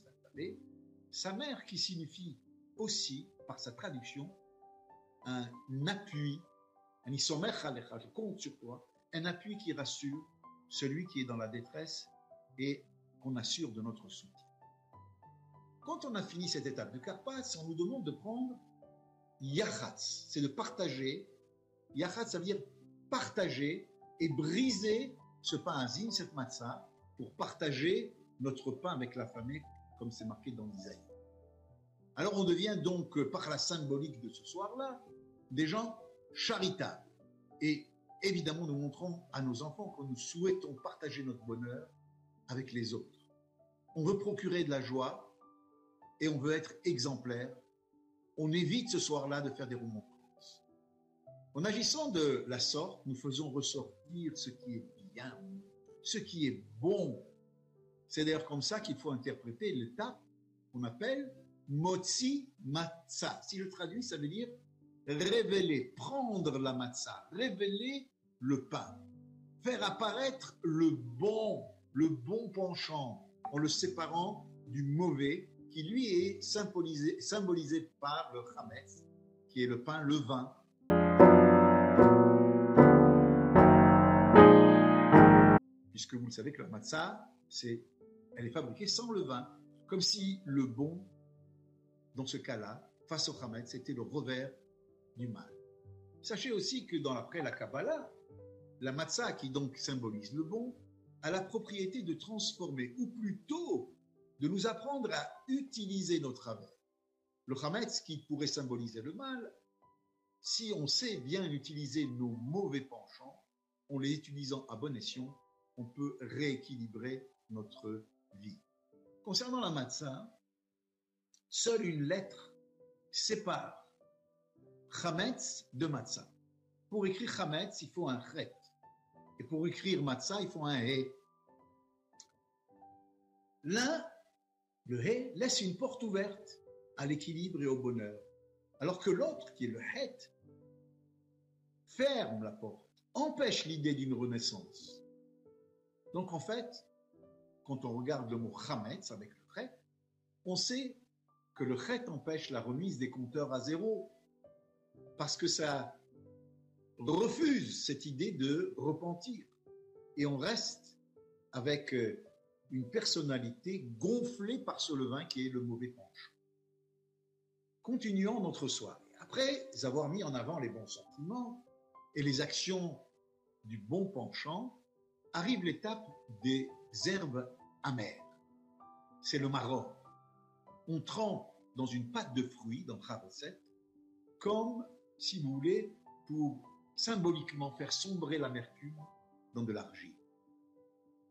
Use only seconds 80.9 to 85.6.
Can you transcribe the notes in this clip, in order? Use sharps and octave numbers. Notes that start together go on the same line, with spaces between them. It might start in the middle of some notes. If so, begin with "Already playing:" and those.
Already playing: F2 F3 G#3 D4
F#2 F3 B3 D4
A#2 F#3 B3
D#2 D3 F3 B3
F#1 F#2 D#3 A#3
A#2 F3 G#3 D#4 G#4
A#1 G#2 D#3